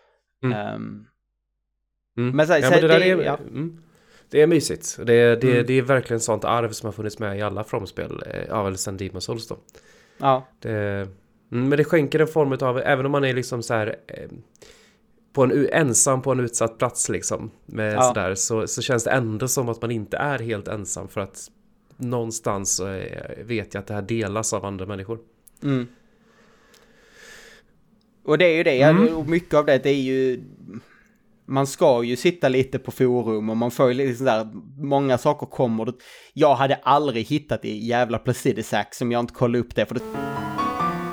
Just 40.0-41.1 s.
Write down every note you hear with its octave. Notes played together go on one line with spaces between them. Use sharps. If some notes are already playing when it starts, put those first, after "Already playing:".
Already playing: A3
C#3
G#2 B5
B3 C#6
F3 D6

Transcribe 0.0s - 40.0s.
Mm. Ehm, Mm. Men så- ja, så men det, där det- är, ja. mm. det är mysigt. Det, det, Mm. det är verkligen sånt arv som har funnits med i alla From-spel. eh, Ja, väl sen Demon's Souls då. ja, Det, mm, men det skänker en form av, även om man är liksom så här eh, på en, ensam på en utsatt plats liksom. Med Ja. sådär, så, så känns det ändå som att man inte är helt ensam för att någonstans så vet jag att det här delas av andra människor. Mm. Och det är ju det, Mm. och mycket av det, det är ju... Man ska ju sitta lite på forum och man får ju lite sådär, många saker kommer. Jag hade aldrig hittat i jävla Placidisac som jag inte kollade upp det, för du